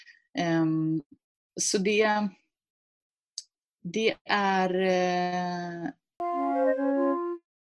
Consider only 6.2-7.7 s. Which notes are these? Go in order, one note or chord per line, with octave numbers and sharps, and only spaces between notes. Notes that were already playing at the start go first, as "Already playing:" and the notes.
Already playing: F4 F5
C#4
C5
D#5
C#4 C#5
F4